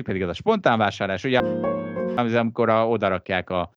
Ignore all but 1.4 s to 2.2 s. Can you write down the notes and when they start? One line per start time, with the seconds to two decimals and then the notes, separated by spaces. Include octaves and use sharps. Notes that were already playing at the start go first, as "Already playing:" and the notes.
Already playing: G#2 F3 A#3 C5
1.64 C#5
1.96 F#3 A#3 C5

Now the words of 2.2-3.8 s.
amikor a, odarakják a